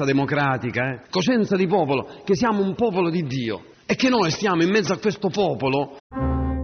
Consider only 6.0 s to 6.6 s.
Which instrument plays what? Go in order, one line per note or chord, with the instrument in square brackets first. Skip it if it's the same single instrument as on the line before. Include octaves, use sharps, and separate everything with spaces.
[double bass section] D2 C3 C4